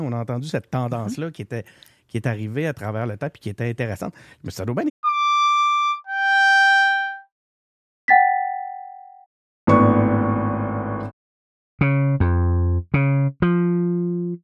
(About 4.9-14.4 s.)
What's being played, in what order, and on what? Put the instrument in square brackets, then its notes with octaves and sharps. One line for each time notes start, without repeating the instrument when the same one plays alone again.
[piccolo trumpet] D6
G5
[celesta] F#5 G5 A6 B6
[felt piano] G#1 A2 B3 D4 C#6
[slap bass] C#3
F2
C#3
F3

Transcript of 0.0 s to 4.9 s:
On a entendu cette tendance-là qui était qui est arrivé à travers le temps puis qui était intéressante. Mais ça doit bien